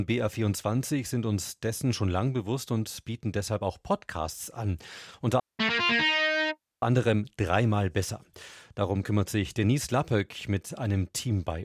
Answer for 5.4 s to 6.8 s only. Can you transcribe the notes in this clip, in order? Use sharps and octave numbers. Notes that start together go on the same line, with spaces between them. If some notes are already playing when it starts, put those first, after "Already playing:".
A3
A#3
F4
A#3
D#4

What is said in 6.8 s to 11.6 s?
anderem dreimal besser. Darum kümmert sich Denise Lappöck mit einem Team bei